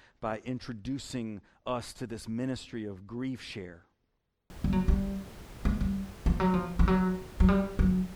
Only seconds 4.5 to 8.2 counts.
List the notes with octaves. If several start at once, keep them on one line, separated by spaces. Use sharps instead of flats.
G3
F#3
G3
G#3
G3
F3
F#3
F3
F3
F#3
F#3
G3
F#3